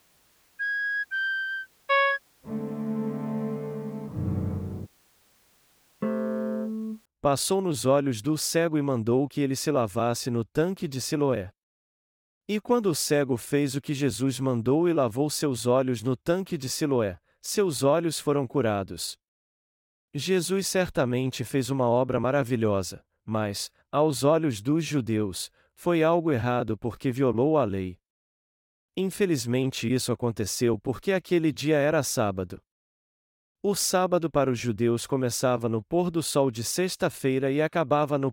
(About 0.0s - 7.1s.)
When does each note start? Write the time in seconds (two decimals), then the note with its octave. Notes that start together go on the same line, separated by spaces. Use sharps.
0.59 G#6
1.11 G6
1.89 C#5 G#6
2.46 D3 G#3 A3 C4
4.11 F#1 G#2 B2 D3 D#3 F#3
6.02 C3 A3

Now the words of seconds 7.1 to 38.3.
passou nos olhos do cego e mandou que ele se lavasse no tanque de Siloé. E quando o cego fez o que Jesus mandou e lavou seus olhos no tanque de Siloé, seus olhos foram curados. Jesus certamente fez uma obra maravilhosa, mas, aos olhos dos judeus, foi algo errado porque violou a lei. Infelizmente isso aconteceu porque aquele dia era sábado. O sábado para os judeus começava no pôr do sol de sexta-feira e acabava no